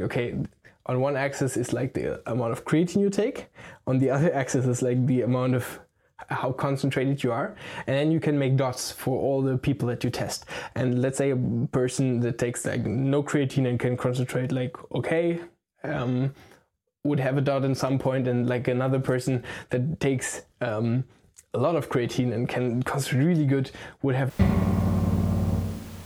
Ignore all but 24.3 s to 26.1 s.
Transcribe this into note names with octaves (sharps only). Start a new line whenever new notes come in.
A1 F#2 G3